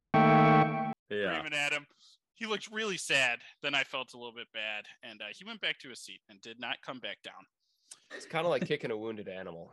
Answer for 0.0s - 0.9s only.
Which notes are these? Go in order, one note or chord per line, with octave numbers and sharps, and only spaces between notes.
D#3 A3 A#3 E5 G5 C#6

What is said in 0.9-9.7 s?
Yeah. screaming at him. He looked really sad. Then I felt a little bit bad, and uh, he went back to his seat and did not come back down. It's kind of like kicking a wounded animal.